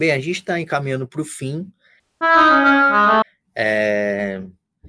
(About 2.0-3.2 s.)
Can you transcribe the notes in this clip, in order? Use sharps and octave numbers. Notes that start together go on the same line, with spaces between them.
E4
D#4
C#4
C#4
G#3
A3